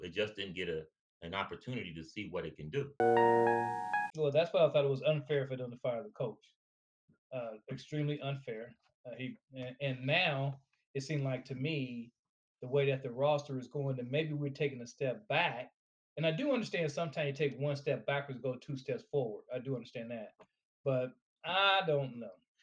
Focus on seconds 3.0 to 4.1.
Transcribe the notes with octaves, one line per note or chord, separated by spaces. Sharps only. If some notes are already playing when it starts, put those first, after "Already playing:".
Already playing: A#2 F#5
A#5
G#5
G#5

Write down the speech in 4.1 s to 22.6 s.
Well, that's why I thought it was unfair for them to fire the coach. Uh, extremely unfair. Uh, he and, and now it seemed like to me the way that the roster is going, that maybe we're taking a step back. And I do understand sometimes you take one step backwards, go two steps forward. I do understand that, but I don't know.